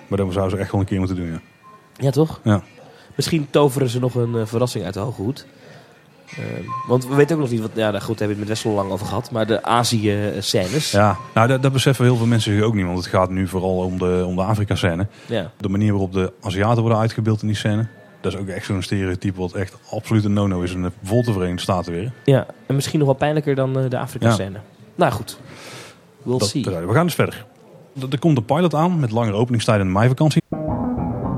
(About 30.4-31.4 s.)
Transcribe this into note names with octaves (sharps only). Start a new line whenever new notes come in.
D#3
A1 E2 A#2
B3
A#1 E2 C#3
G2 B2
E1 F#2 C3